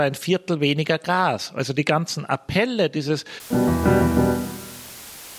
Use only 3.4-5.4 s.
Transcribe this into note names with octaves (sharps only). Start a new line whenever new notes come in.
B2 G3 B3
E2
B2 G3 B3
E2
B2 G3 B3